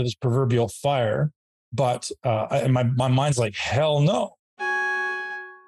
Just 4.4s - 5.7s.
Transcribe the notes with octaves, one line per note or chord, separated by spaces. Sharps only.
F#4 G#5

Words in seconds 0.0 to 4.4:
this proverbial fire, but uh, I, my, my mind's like, hell no,